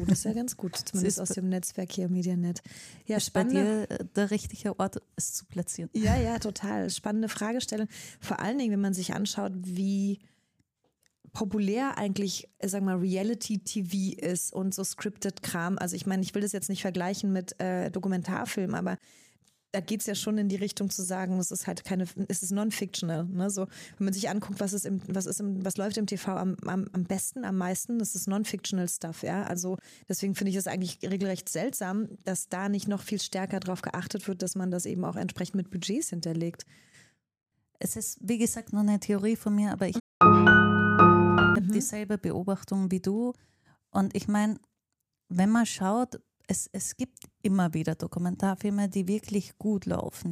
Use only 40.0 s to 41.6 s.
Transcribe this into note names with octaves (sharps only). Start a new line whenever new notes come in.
G#2 F3 D#6
F#6
G#2 F3 D#6
F6